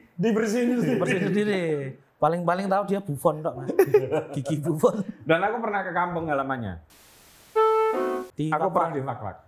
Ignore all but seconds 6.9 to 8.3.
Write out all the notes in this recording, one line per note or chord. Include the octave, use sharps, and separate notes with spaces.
A4
A3 B3 C4 D#4 F#4